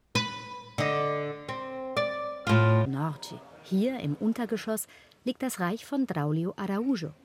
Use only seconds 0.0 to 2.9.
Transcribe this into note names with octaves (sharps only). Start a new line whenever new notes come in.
B4
D3 D#5
C4
D5
A2 F4